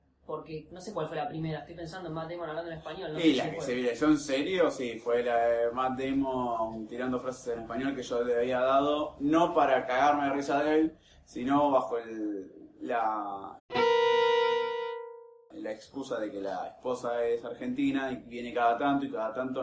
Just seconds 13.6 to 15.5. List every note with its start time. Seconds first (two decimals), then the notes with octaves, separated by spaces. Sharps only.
13.72 A#4 B4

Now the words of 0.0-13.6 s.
Porque no sé cuál fue la primera, estoy pensando en Matt Damon hablando en español. No sé y si la que fue. se viralizó en serio, sí, fue la de Matt Damon tirando frases en español que yo le había dado, no para cagarme de risa de él, sino bajo el, la,